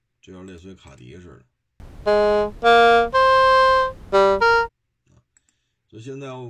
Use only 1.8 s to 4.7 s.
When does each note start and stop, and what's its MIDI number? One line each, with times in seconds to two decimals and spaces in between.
2.06 2.44 56
2.64 3.03 58
3.14 3.86 72
4.13 4.35 55
4.41 4.62 70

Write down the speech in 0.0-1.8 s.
这要类似于卡迪似